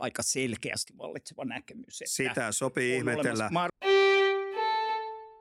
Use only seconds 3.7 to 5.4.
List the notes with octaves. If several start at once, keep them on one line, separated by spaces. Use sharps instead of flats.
G4
A4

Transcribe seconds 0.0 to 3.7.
aika selkeästi vallitseva näkemys. Että Sitä sopii ihmetellä.